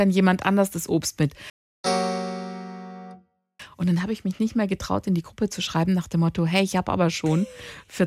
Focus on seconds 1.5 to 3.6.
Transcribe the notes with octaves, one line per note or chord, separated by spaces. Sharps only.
F#3 A#3 G4 C#5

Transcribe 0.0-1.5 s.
dann jemand anders das Obst mit.